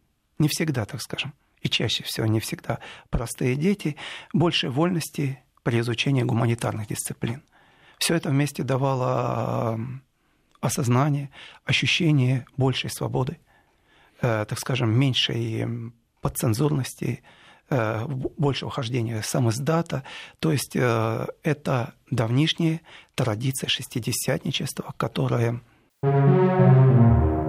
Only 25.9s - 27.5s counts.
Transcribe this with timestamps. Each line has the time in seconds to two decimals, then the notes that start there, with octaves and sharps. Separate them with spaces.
26.03 C#3
26.27 F#3
26.59 C3
26.90 A#2
27.09 D#2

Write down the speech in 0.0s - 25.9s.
не всегда, так скажем, и чаще всего не всегда простые дети, больше вольности при изучении гуманитарных дисциплин. Все это вместе давало осознание, ощущение большей свободы, э, так скажем, меньшей подцензурности, э, больше ухождения сам издата. То есть э, это давнишняя традиция шестидесятничества, которая,